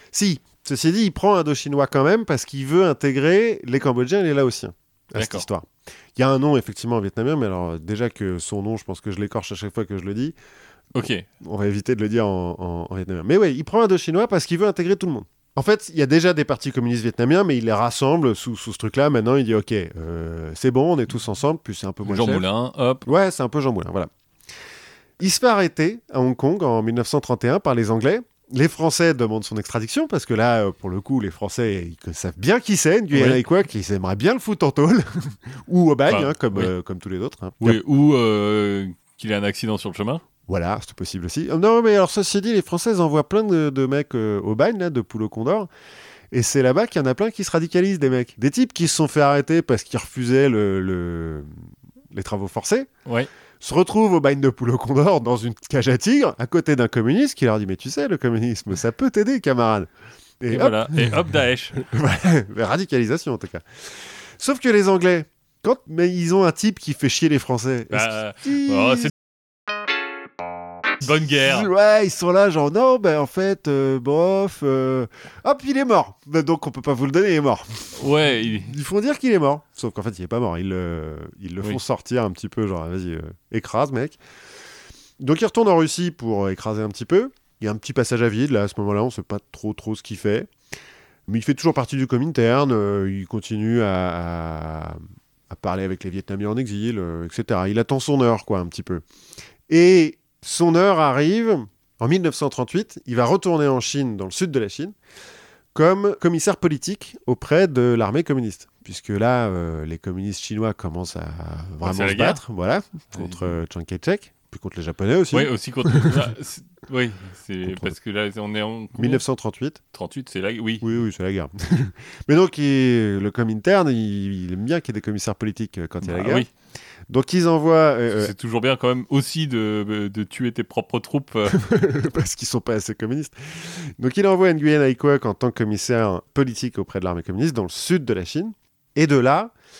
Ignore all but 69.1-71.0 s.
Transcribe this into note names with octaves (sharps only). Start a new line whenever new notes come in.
G#3 D#5
C#4 F4 G#4 A4 F#5 A5
F2
A3 C4 D4 D#4 G4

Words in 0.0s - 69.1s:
Si, ceci dit, il prend indo-chinois quand même parce qu'il veut intégrer les Cambodgiens et les Laotiens à cette histoire. Il y a un nom effectivement vietnamien, mais alors déjà que son nom, je pense que je l'écorche à chaque fois que je le dis, Ok. on va éviter de le dire en, en- en vietnamien. Mais oui, il prend indo-chinois parce qu'il veut intégrer tout le monde. En fait, il y a déjà des partis communistes vietnamiens, mais il les rassemble sous, sous ce truc-là. Maintenant, il dit OK, euh, c'est bon, on est tous ensemble, puis c'est un peu moins Jean cher. Moulin, hop. Ouais, c'est un peu Jean Moulin, voilà. Il se fait arrêter à Hong Kong en 1931 par les Anglais. Les Français demandent son extradition parce que là, euh, pour le coup, les Français ils savent bien qui c'est, Nguyen Oui. Ai Quoc, ils aimeraient bien le foutre en tôle ou au bagne, Enfin, hein, comme, oui. euh, comme tous les autres. hein. Oui, ou euh, qu'il ait un accident sur le chemin. Voilà, c'est possible aussi. Euh, Non, mais alors ceci dit, les Français envoient plein de, de mecs euh, au bagne, là, de poules au condor. Et c'est là-bas qu'il y en a plein qui se radicalisent, des mecs. Des types qui se sont fait arrêter parce qu'ils refusaient le- le- les travaux forcés. Ouais. se retrouvent au bagne de poule au condor dans une cage à tigre à côté d'un communiste qui leur dit mais tu sais le communisme ça peut t'aider camarade et, Et, hop, voilà. Et hop, Daesh. radicalisation en tout cas sauf que les anglais quand mais ils ont un type qui fait chier les français Bah, Ils- oh, c'est